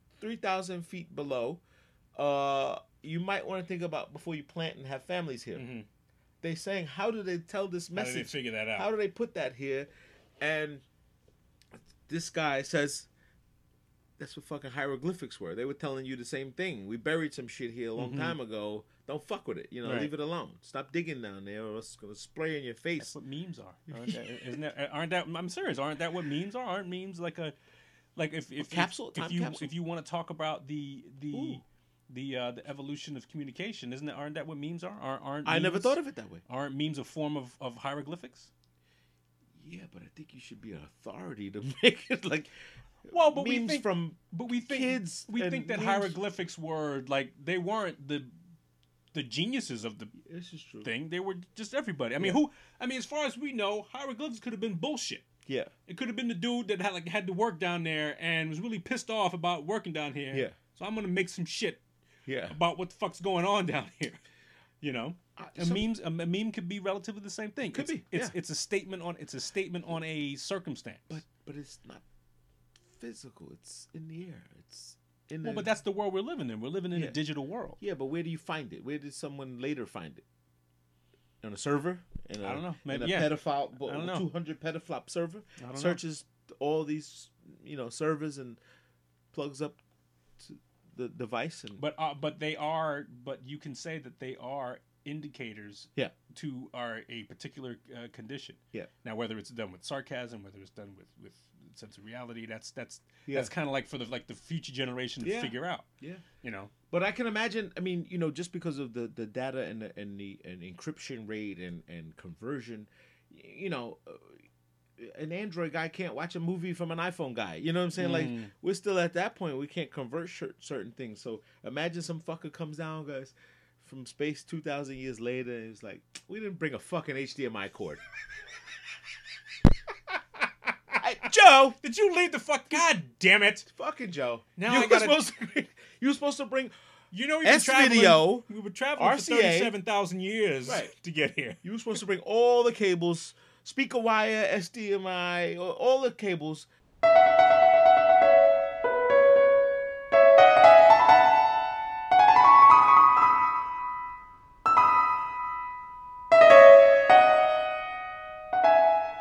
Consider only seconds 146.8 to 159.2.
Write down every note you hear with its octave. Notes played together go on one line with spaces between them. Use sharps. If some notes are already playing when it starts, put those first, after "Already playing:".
E5
F#5
E5
F#5
E5
F#5
E5
F#5
E5
F#5
C#5 E5
B4
C#5
C#5
C#5 E5
D#5 F#5
F#5
E5 G#5
A5
B5
F#5 A5
F#5
G#5
A5
B5
A5 C#6
C#6
B5 D#6
C#6
B5 D#6
E6
B5 D#6
E6
B5 D#6
E5
D#5
C#5 E5
D#5 F#5
F#5
E5 G#5